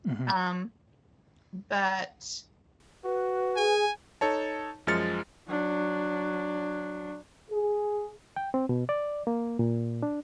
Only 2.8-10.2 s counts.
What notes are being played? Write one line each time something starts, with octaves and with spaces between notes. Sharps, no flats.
F#4 B4
G#4 G#5
D#4 A4 C#5 A5
F#2 F3 G#3 F6 A6 C#7
F#3 D4
G#4
G5
C4
B2
D5
A#3
A#2
D4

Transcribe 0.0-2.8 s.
Mhm. Um, but,